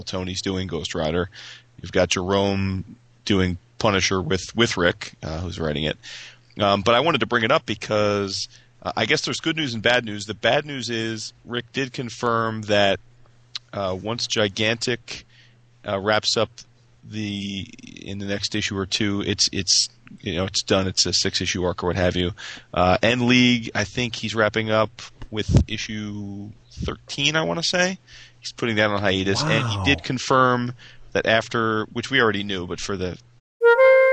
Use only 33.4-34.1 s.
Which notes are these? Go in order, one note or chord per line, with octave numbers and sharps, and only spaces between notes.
A#4
C5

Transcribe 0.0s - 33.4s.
Tony's doing Ghost Rider. You've got Jerome doing Punisher with with Rick, uh, who's writing it. Um, but I wanted to bring it up because uh, I guess there's good news and bad news. The bad news is Rick did confirm that uh, once Gigantic uh, wraps up the in the next issue or two, it's it's you know it's done. It's a six issue arc or what have you. Uh, End League, I think he's wrapping up with issue thirteen. I want to say he's putting that on hiatus, and he did confirm that after, which we already knew, but for the